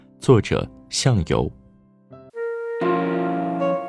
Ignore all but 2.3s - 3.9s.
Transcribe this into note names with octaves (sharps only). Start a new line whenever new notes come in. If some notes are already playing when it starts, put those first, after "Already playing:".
A#4
F3 C#4 E4 F4
C#5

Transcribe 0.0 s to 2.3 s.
作者向游。